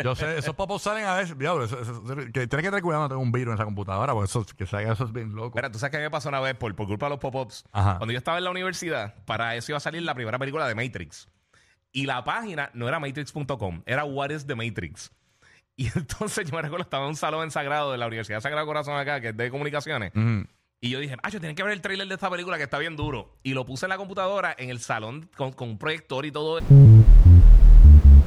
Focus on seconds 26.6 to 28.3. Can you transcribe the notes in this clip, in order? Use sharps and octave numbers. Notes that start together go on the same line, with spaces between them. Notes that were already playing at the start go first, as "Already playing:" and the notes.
C#3
A2
D#1
F2
D#1
D#1
D2
C#2